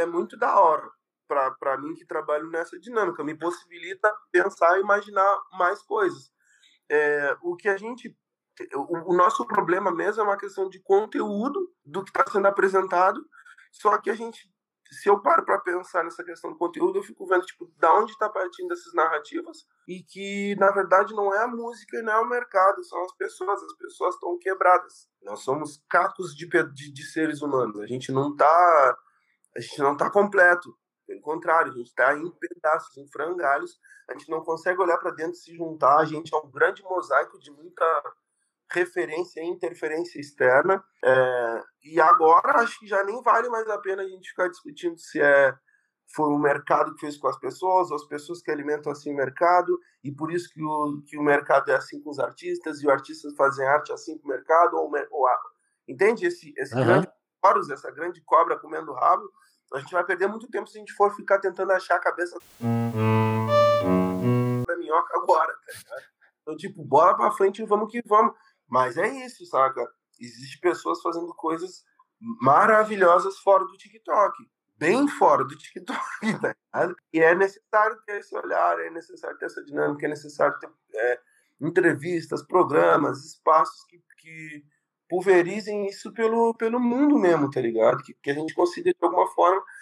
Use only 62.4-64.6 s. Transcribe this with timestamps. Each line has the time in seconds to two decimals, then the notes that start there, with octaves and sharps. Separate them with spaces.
62.62 A#2
62.95 A2
63.50 D5
63.85 F#2
64.21 B2